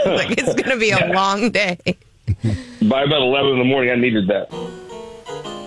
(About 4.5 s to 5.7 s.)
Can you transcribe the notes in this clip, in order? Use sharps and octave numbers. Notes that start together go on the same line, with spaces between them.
D#2 D#3 F3 A#3 B3
F#4
A3 A#4
D3 G#4 A#4 B4 F5 B5
G#3 C4 D4 F4 D5 D#5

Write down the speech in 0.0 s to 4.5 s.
like it's going to be a long day. By about 11 in the morning, I needed that.